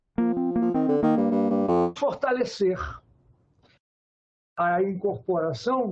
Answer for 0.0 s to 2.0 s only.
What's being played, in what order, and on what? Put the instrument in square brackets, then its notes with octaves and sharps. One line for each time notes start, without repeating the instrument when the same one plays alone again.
[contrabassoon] F3 [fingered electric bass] A#3
[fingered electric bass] C4
A#3
[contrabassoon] F3
[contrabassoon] D#3 [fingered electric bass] C4
[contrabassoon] D3
[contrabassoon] D#3 [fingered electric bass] A#3
[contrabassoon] G2
G2
G2
F2